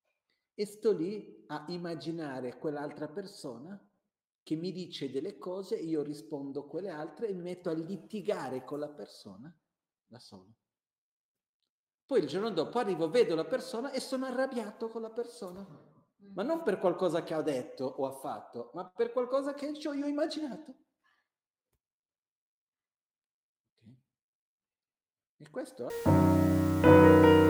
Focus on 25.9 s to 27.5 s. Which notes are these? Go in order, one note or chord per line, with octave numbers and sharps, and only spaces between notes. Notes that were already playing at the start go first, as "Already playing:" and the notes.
Already playing: A#4
F#2 D#3 F#3
F#2 D#3 F#3 B4
A#4
A#4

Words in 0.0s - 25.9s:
e sto lì a immaginare quell'altra persona che mi dice delle cose, io rispondo quelle altre e mi metto a litigare con la persona da solo. Poi il giorno dopo arrivo, vedo la persona e sono arrabbiato con la persona. Ma non per qualcosa che ha detto o ha fatto, ma per qualcosa che io ho immaginato. E questo